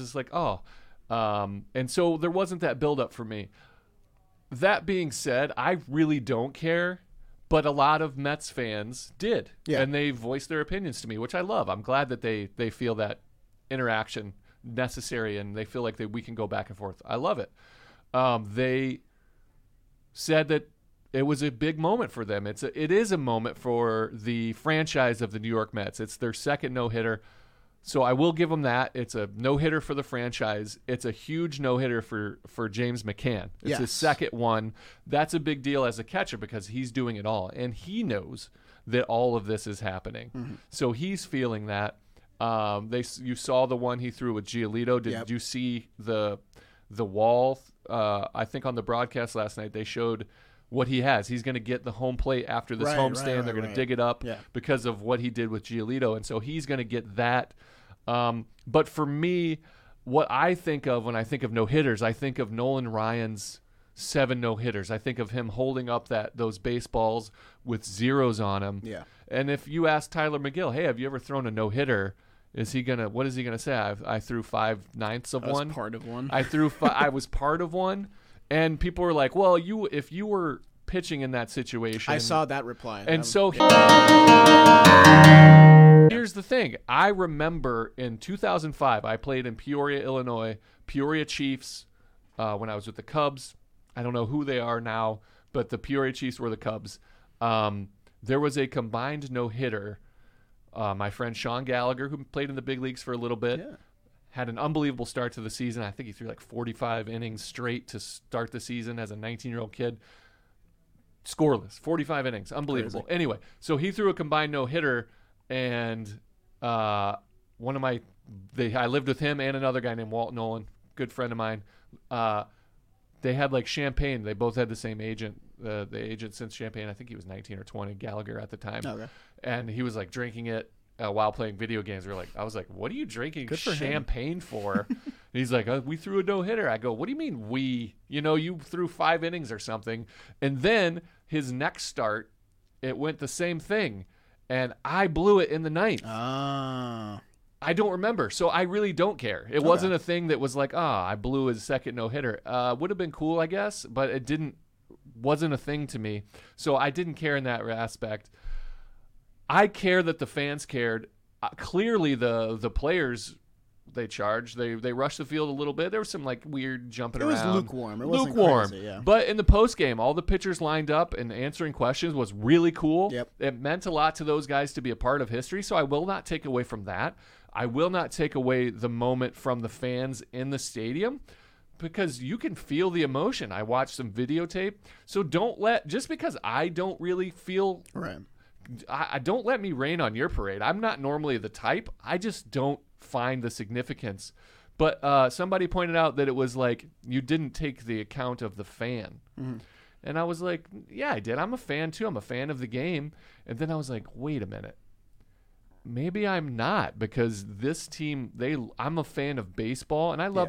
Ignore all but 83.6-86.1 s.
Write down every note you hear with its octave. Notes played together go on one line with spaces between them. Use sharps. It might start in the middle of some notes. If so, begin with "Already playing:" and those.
Already playing: G3 C4 D#4
A#3
D#4
D#4
A#3
D#4
A#3
F#2
D#3
D#3